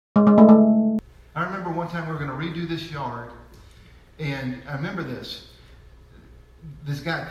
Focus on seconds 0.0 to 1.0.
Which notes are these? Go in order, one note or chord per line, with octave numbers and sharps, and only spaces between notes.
G#3
G#3
A3
A3